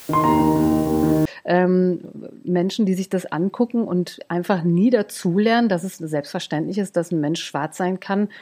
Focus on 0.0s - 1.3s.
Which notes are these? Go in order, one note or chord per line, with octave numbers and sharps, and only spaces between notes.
D#3 C6
D#2 A#5
D#3
D#2
D#3
D#2
D#3